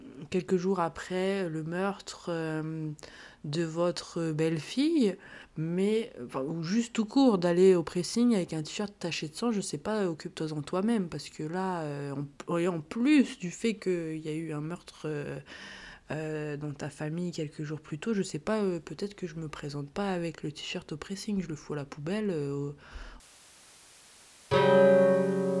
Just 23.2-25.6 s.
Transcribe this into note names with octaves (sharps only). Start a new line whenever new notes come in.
C#3 F#3 G3